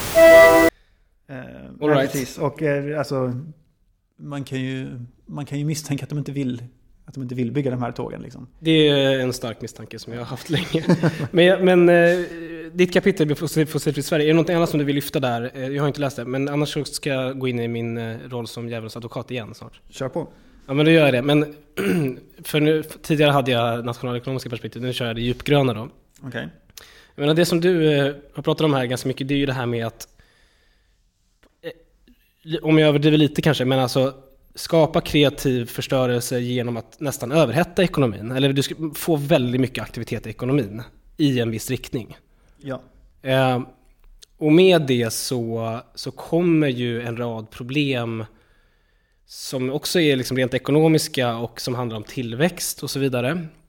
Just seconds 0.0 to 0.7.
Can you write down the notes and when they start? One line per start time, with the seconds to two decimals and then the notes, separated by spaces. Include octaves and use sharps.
0.14 E4 E5
0.30 G4 B4
0.46 E4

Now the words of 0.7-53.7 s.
Eh, All right. Precis. Och eh, alltså, man kan, ju, man kan ju misstänka att de inte vill, att de inte vill bygga de här tågen. Liksom. Det är en stark misstanke som jag har haft länge. men men eh, ditt kapitel Fossil- Fossilfritt Sverige, är det något annat som du vill lyfta där? Eh, jag har inte läst det, men annars ska jag gå in i min eh, roll som djävulens advokat igen snart. Kör på. Ja men då gör jag det. Men för nu, tidigare hade jag nationalekonomiska perspektiv, nu kör jag det djupgröna då. Okej. Jag menar, det som du har pratat om här ganska mycket, det är ju det här med att om jag överdriver lite kanske, men alltså skapa kreativ förstörelse genom att nästan överhetta ekonomin. Eller du ska få väldigt mycket aktivitet i ekonomin i en viss riktning. Ja. Eh, och med det så, så kommer ju en rad problem som också är liksom rent ekonomiska och som handlar om tillväxt och så vidare.